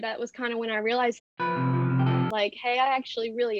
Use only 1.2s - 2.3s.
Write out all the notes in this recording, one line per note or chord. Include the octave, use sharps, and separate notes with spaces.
F3 B4
C3
F3
C3
G4
F3 A4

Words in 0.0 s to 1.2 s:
that was kind of when I realized,